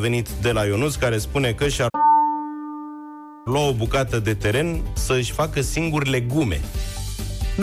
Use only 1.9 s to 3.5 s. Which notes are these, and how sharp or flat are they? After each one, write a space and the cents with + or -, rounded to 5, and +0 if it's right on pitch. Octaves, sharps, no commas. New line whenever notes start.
D4 +30